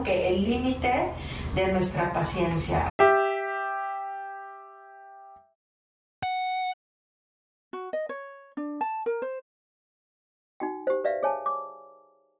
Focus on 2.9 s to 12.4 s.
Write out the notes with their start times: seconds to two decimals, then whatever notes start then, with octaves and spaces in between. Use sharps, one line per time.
2.99 G4 E5
6.23 F#5
7.73 F#4
7.93 D#5
8.09 C#5
8.57 D4
8.81 A5
9.06 A#4
9.22 C5
10.60 D#4 F#4 G5
10.87 G4 C5
11.04 B4 D5 E5 F5
11.23 G#4 C#5 G#5 A5
11.46 D6